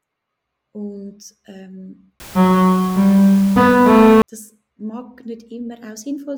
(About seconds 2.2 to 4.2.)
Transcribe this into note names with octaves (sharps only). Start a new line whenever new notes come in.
F#3
G3
B3
A3